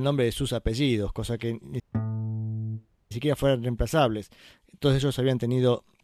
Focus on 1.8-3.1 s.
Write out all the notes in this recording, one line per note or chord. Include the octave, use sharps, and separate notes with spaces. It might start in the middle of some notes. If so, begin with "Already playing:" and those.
A2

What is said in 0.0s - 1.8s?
el nombre de sus apellidos, cosa que ni